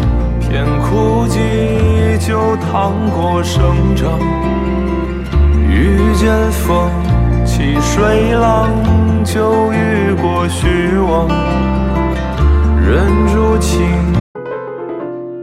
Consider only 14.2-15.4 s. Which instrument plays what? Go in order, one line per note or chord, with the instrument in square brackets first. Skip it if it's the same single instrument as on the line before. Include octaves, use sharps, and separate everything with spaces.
[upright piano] C3 F3 G#4 B4
B4
A4 C5
G#4 B4
F4 A4
E4 G#4
C3 F3 D4 F4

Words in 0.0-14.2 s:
片枯寂，就趟过生长，遇见风。起水浪，就遇过虚妄。忍住情